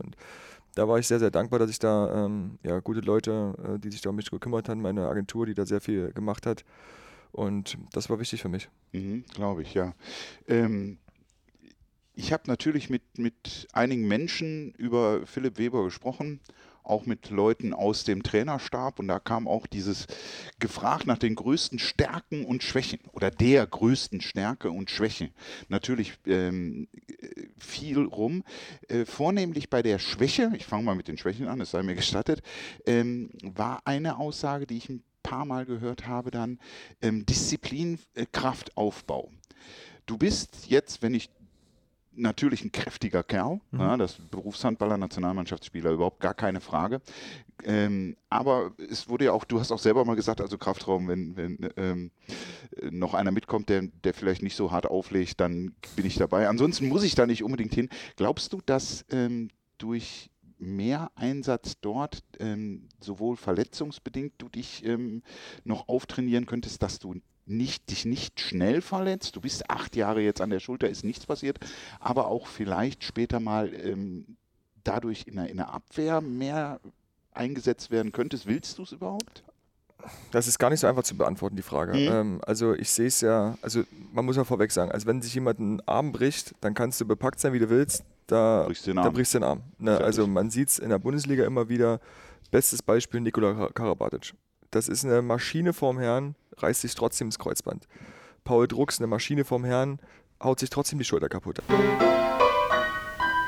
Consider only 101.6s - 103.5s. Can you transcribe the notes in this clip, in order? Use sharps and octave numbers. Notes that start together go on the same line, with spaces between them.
C3 G3 G#3
A#3 C4 F4 E5 E6
B4 C5 D5 B5 C#6 D7
D#5 C#6 F#6 A#6
B5 G6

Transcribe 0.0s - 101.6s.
Und da war ich sehr, sehr dankbar, dass ich da ähm, ja, gute Leute, äh, die sich da um mich gekümmert haben, meine Agentur, die da sehr viel gemacht hat. Und das war wichtig für mich. Mhm, Glaube ich, ja. Ähm, ich habe natürlich mit, mit einigen Menschen über Philipp Weber gesprochen, auch mit Leuten aus dem Trainerstab und da kam auch dieses gefragt nach den größten Stärken und Schwächen oder der größten Stärke und Schwäche. Natürlich ähm, viel rum. Äh, vornehmlich bei der Schwäche, ich fange mal mit den Schwächen an, es sei mir gestattet, ähm, war eine Aussage, die ich ein paar Mal gehört habe, dann ähm, Disziplin, äh, Kraftaufbau. Du bist jetzt, wenn ich natürlich ein kräftiger Kerl, mhm. ja, das Berufshandballer, Nationalmannschaftsspieler, überhaupt gar keine Frage. Ähm, aber es wurde ja auch, du hast auch selber mal gesagt, also Kraftraum, wenn, wenn ähm, noch einer mitkommt, der, der vielleicht nicht so hart auflegt, dann bin ich dabei. Ansonsten muss ich da nicht unbedingt hin. Glaubst du, dass ähm, durch mehr Einsatz dort, ähm, sowohl verletzungsbedingt, du dich ähm, noch auftrainieren könntest, dass du nicht, dich nicht schnell verletzt. Du bist acht Jahre jetzt an der Schulter, ist nichts passiert, aber auch vielleicht später mal ähm, dadurch in der, in der Abwehr mehr eingesetzt werden könntest. Willst du es überhaupt? Das ist gar nicht so einfach zu beantworten, die Frage. Mhm. Ähm, also ich sehe es ja, also man muss ja vorweg sagen, also wenn sich jemand einen Arm bricht, dann kannst du bepackt sein, wie du willst, da brichst du den Arm. Da brichst den Arm. Ne? Also man sieht es in der Bundesliga immer wieder. Bestes Beispiel Nikola Karabatic. Das ist eine Maschine vorm Herrn, reißt sich trotzdem das Kreuzband. Paul Drucks, eine Maschine vom Herrn, haut sich trotzdem die Schulter kaputt.